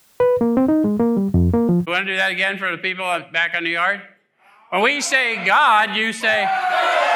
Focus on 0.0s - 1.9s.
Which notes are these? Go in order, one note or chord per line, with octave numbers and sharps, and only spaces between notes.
B4
A#3
C4
D#4
G#3
A#3
G3
F2
A#3
F3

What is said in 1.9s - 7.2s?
Want to do that again for the people back on the yard? When we say God, you say,